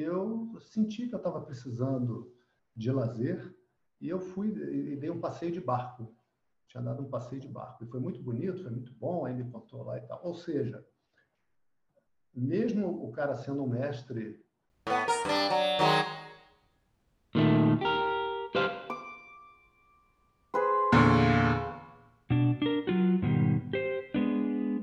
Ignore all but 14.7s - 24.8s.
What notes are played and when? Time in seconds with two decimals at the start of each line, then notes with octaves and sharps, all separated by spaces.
14.87 A2 B3
15.08 A#4
15.25 G2 D4
15.50 F#3
15.79 D#3 F#3 G#3
17.35 A#2 D#3 A3
17.81 G4 A#4
18.55 G4 B4 C5 F5
18.90 D6
20.54 G#4 B4 C5
20.92 E2 A#2 D3 C#5 F5
22.30 B2 D4
22.62 D4 A#4
22.87 F#3 F4 F#4
23.22 G#2 B2 D#3 G3
23.73 G4 C5
24.14 G#3 B3 D4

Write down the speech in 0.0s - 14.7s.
eu senti que eu estava precisando de lazer e eu fui e dei um passeio de barco. Tinha dado um passeio de barco. E foi muito bonito, foi muito bom, aí me contou lá e tal. Ou seja, mesmo o cara sendo um mestre